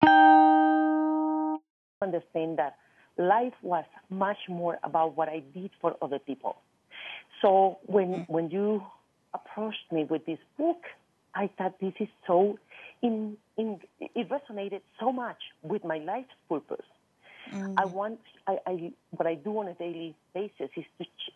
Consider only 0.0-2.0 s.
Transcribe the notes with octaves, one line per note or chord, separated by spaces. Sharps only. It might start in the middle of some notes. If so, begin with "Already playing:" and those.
D#4 G5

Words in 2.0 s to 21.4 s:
understand that life was much more about what I did for other people. So when mm-hmm. when you approached me with this book, I thought this is so in, in it resonated so much with my life's purpose. Mm. I want I, I what I do on a daily basis is to ch-